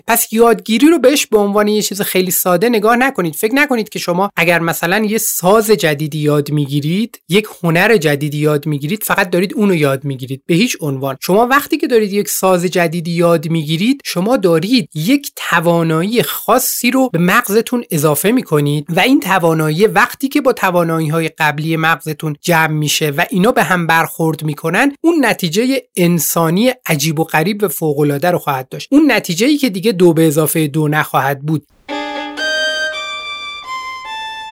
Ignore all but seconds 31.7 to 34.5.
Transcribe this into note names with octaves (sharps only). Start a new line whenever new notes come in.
D4 G#4
D#5 G6
D6
C6
A5